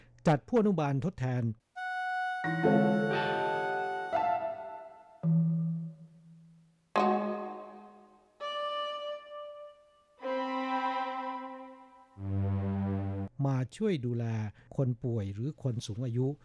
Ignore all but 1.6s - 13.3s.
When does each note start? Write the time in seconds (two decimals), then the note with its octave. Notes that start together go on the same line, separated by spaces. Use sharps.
1.77 F#5
2.44 E3 D#4 E4 F#5 A#6
2.63 D3 G#3 C4 F4 A4 C#5
3.11 G4 D#5 A5
4.13 E5 F5 A5
5.23 E3
6.96 G#3 D#4 F#4
8.41 D5
10.24 C4 B5
12.15 G2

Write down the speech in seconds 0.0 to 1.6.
จัดผู้อนุบาลทดแทน